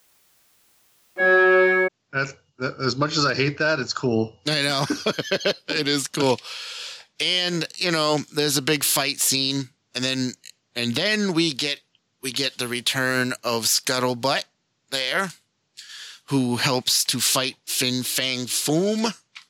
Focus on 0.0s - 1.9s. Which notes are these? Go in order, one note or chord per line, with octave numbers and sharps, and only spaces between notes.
F#3 C#5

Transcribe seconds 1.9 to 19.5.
That's, that, as much as I hate that, it's cool. I know. it is cool. And, you know, there's a big fight scene and then and then we get we get the return of Scuttlebutt there, who helps to fight Fin Fang Foom.